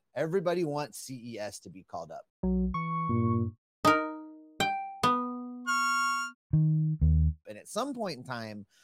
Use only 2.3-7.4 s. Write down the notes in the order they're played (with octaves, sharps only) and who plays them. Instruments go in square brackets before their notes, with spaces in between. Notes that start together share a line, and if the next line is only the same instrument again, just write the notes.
[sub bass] B1 [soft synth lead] F#3
[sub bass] E3 [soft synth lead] C#6
[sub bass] G2 [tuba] A#2
[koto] D#4 A#4
G5
B3
[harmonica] C#6 F6
[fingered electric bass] D#3
D#2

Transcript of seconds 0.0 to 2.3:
Everybody wants ces to be called up.